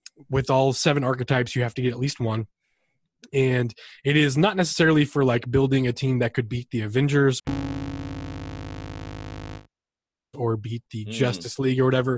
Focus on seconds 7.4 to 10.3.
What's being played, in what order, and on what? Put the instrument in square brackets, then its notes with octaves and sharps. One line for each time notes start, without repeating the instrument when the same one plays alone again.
[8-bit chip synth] G#1 [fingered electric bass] F2 C#3 C#4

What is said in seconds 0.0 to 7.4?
with all seven archetypes, you have to get at least one. And it is not necessarily for like building a team that could beat the avengers